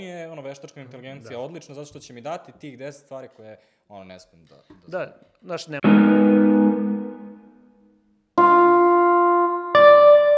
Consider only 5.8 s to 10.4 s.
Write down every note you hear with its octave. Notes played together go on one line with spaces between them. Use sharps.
F#3 G#3 B3 D#4 A#4 B4
F4
D5